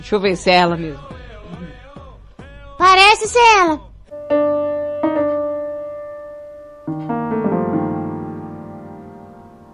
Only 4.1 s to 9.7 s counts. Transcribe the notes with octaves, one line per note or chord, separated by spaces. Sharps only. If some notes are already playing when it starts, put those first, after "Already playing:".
Already playing: D4
D4
D#4
D4
D#3
A#3
A3
G3
F3
D#3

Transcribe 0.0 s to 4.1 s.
Deixa eu ver se é ela mesmo. Parece ser ela.